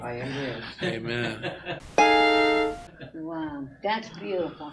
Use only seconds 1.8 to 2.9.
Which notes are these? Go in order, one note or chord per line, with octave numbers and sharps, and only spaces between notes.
D#4 G#4 A4 F5 G#5 C7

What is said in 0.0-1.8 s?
I am there. Amen.